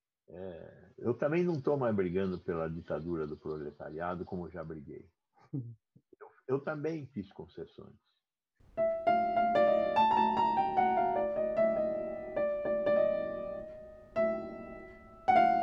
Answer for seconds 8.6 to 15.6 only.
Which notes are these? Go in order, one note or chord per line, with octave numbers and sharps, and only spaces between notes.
E5
F5
F5
D5
D#5
A5
A#5
A5
A#5
G5
F#5
F5
D5
D#5
E5
D#5
D5
D5
D5
D#5
E5
F#5
F5